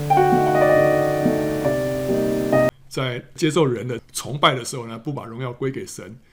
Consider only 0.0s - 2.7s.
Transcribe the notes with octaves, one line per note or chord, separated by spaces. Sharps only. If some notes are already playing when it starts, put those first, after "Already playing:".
Already playing: D3
G5
F#4 F#5
A3 D#4
F#5
D#5
D5
D#5
D3
D#4
A3
C3 D5
G3 A#3 D#4
C3 D#5